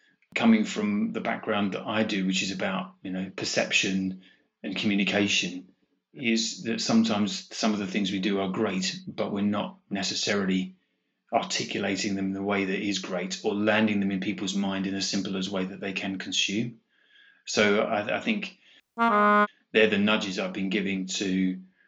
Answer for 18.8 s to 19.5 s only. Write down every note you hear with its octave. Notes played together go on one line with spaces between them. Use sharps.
A#3
G#3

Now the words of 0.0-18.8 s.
coming from the background that I do, which is about you know perception and communication, is that sometimes some of the things we do are great, but we're not necessarily articulating them in the way that is great or landing them in people's mind in a simple as way that they can consume. So I, I think